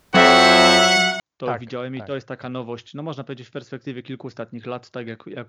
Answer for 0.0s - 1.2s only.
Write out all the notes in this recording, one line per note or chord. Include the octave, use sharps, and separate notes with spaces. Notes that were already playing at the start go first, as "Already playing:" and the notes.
F2 F#3 C4 E5 F#5